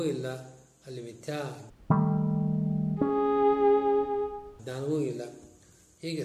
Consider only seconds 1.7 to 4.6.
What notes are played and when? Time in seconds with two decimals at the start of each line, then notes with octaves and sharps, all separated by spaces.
1.90 D#3 G3 A3
3.01 C#4 G#4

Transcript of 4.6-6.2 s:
ಜ್ಞಾನವೂ ಇಲ್ಲ. ಹೀಗೆ